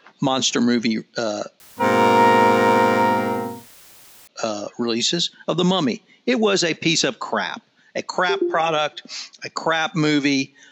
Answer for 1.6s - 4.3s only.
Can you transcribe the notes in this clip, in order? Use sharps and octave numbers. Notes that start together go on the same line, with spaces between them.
G#2 B2 A#3 C4 A#4 A#5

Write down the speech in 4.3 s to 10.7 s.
uh, releases of The Mummy. It was a piece of crap a crap product, a crap movie,